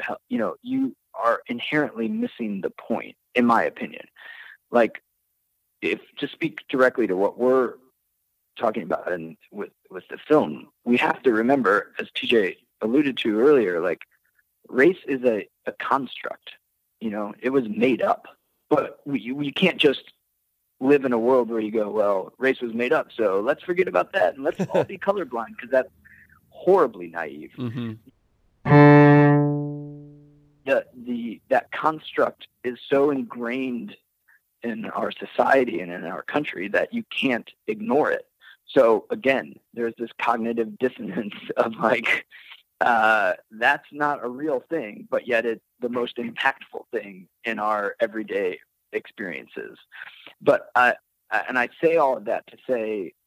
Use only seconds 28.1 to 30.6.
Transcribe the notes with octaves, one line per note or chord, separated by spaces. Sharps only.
D3